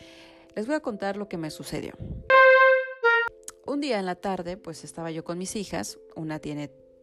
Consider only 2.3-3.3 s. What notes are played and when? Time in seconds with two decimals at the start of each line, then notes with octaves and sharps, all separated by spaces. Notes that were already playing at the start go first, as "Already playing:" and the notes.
Already playing: C5
3.03 A#4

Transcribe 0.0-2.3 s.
Les voy a contar lo que me sucedió.